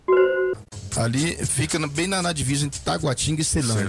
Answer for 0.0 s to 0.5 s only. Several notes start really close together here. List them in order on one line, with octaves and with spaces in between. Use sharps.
F#4 B4 C5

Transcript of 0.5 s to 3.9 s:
Ali fica bem na, na divisa entre Taguatinga e Ceilândia.